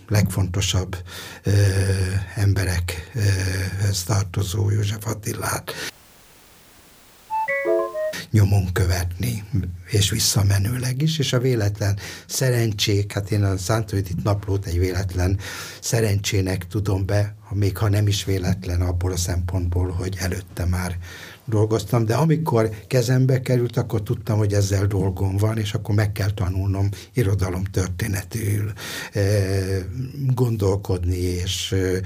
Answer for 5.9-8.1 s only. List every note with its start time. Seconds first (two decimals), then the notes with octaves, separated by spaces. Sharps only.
7.30 A5
7.48 C#5 B6 C#7
7.65 F4 A4 E5
7.79 C6
7.93 D#5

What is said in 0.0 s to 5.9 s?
legfontosabb ö, emberekhez tartozó József Attilát